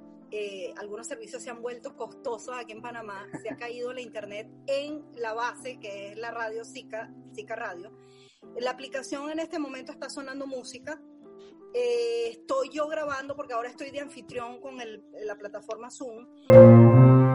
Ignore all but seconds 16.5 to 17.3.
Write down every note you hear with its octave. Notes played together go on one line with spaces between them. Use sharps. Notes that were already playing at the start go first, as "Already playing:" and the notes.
Already playing: A#2 C5
C3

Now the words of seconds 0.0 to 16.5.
eh, algunos servicios se han vuelto costosos aquí en Panamá, se ha caído la internet en la base, que es la radio Zika, Zika Radio. La aplicación en este momento está sonando música. Eh, estoy yo grabando porque ahora estoy de anfitrión con la plataforma Zoom